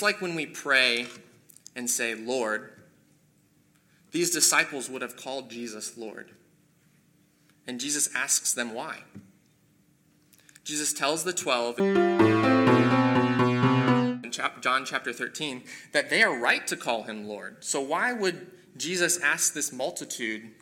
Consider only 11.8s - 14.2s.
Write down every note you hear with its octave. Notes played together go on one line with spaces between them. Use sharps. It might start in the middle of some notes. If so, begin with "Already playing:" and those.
Already playing: G3
F4
A2
C4
B2
C4
B2
B2
C3
B3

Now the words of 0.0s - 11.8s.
like when we pray and say, Lord, these disciples would have called Jesus Lord. And Jesus asks them why. Jesus tells the 12